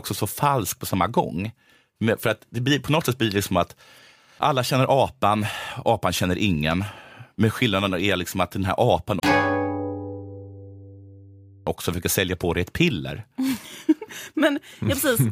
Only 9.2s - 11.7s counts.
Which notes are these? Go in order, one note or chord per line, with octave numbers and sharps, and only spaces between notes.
G2 G#4 B4 C#5